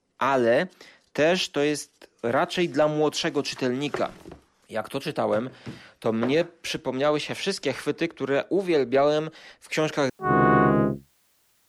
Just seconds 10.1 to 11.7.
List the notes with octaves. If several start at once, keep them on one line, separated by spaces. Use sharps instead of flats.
C#2 C3 D#3 G#3 F#4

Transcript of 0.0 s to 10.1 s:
ale też to jest raczej dla młodszego czytelnika. Jak to czytałem, to mnie przypomniały się wszystkie chwyty, które uwielbiałem w książkach